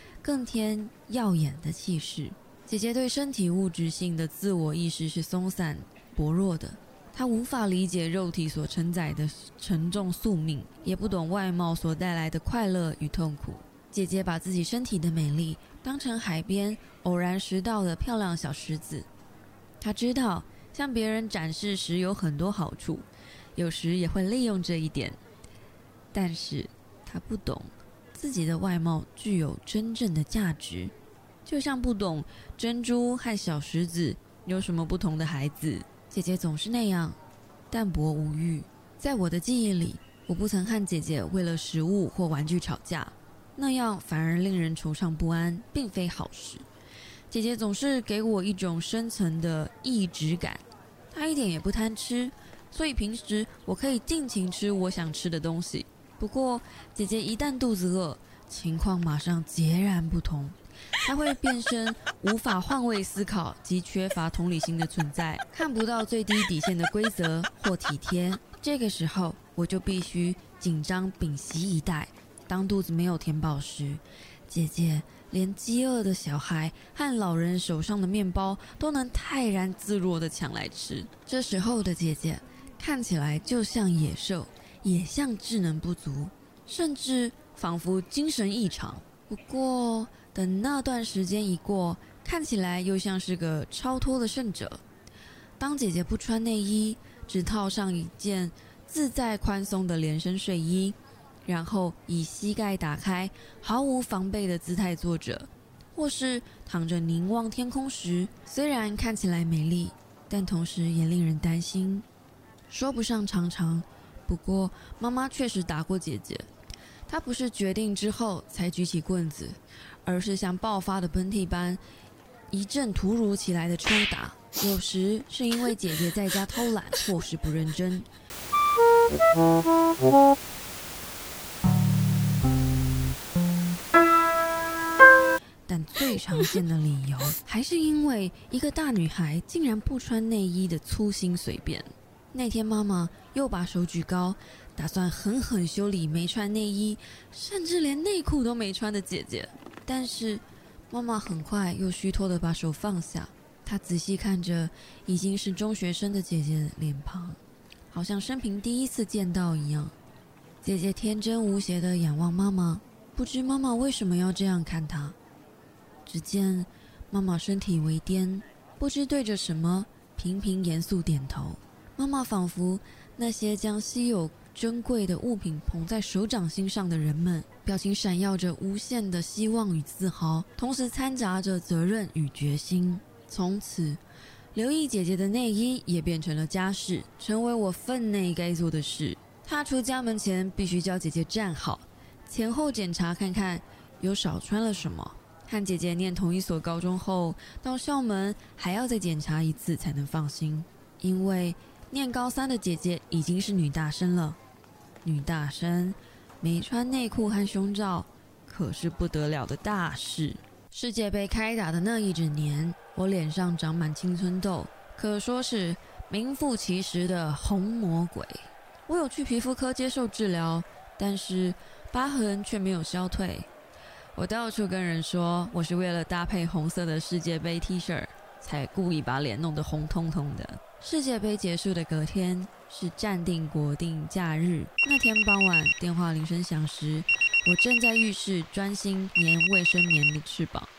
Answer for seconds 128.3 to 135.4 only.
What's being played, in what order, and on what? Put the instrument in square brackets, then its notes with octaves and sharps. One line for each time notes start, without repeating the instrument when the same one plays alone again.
[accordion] D6
A#4
D2
E5
E3
E4
C3
C#4
[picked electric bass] A2 D3 F#3
D#1 C3 C4
F3
[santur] E4
C5